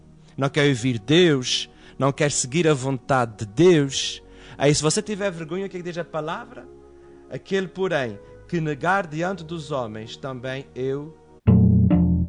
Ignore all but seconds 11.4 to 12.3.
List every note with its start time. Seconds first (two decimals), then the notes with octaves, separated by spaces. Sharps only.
11.47 F2 A#2 F#3 A3
11.90 E1 F3 D4